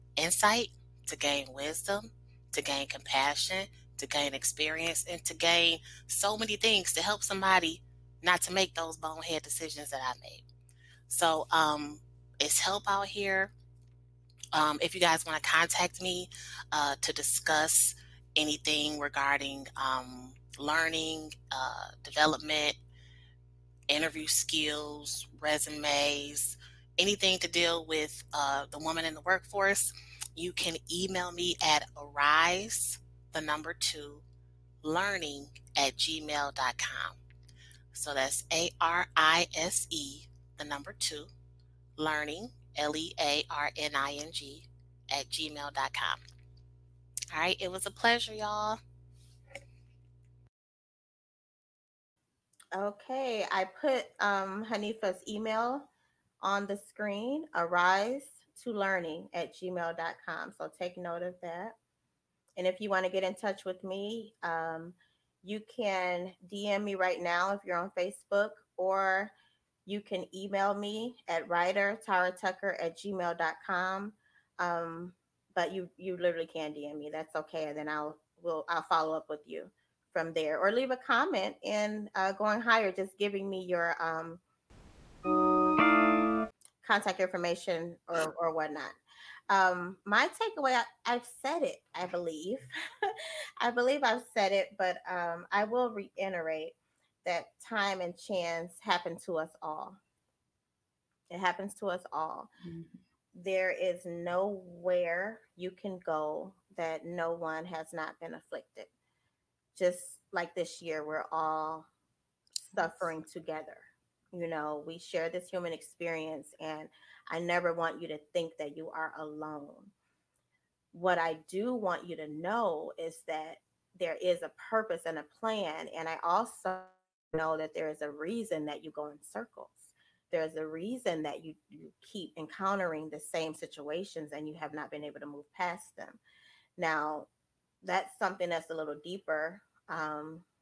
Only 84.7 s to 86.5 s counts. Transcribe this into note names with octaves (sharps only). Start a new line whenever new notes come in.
F#3 D#4 D#6
A3 E4 D5 F5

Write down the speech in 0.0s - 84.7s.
insight, to gain wisdom, to gain compassion, to gain experience, and to gain so many things to help somebody not to make those bonehead decisions that I made. So um, it's help out here. Um, if you guys want to contact me uh, to discuss anything regarding um, learning, uh, development, interview skills, resumes, anything to deal with uh, the woman in the workforce, you can email me at arise, the number two, learning at gmail.com. So that's A R I S E, the number two, learning, L E A R N I N G, at gmail.com. All right, it was a pleasure, y'all. Okay, I put um, Hanifa's email on the screen, arise to learning at gmail.com. So take note of that. And if you want to get in touch with me, um, you can DM me right now if you're on Facebook, or you can email me at writer Tara Tucker at gmail.com. Um, but you you literally can DM me. That's okay. And then I'll will I'll follow up with you from there, or leave a comment in uh, going higher, just giving me your um,